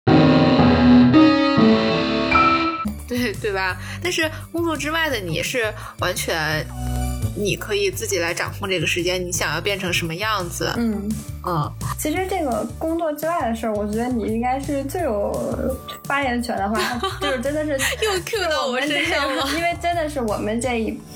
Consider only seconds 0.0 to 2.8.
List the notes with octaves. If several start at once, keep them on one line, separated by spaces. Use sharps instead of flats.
F2 B2 D#3 C#4
E2
C#4 D#4
E3 A3 G4
E4 D5
E6 D7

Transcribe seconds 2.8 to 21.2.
对，对吧？但是工作之外的你是完全。你可以自己来掌控这个时间，你想要变成什么样子？嗯嗯，其实这个工作之外的事儿，我觉得你应该是最有发言权的话，就是真的是 又 Q 到我身上了，因为真的是我们这一。